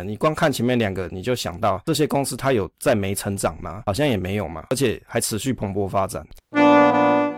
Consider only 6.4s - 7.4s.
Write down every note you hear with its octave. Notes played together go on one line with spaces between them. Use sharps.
A#2 F3 B3 D4
D4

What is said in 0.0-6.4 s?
你光看前面两个，你就想到这些公司它有在没成长吗？好像也没有嘛，而且还持续蓬勃发展。